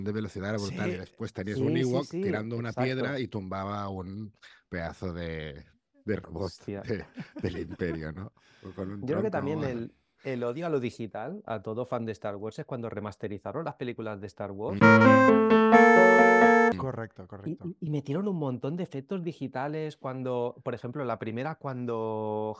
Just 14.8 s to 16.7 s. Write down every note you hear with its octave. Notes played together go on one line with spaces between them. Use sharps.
A2 A#4
A#4
C4 C5
A3
A3
A#3 A4
F#3
A#3
A#3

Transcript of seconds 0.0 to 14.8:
de velocidad era brutal. y después tenías un Ewok tirando una piedra y tumbaba un pedazo de, de robots del imperio, ¿no? Yo creo que también el, el, odio a lo digital, a todo fan de Star Wars, es cuando remasterizaron las películas de Star Wars.